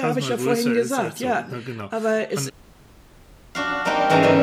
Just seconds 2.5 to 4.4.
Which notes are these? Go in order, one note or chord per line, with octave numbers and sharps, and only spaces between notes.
D4 F#4 F5
G3 A#3 C4 D#4 G4
G#2 E3 G#3 C#4 G#4 A#5
D3 G3 B3 C#4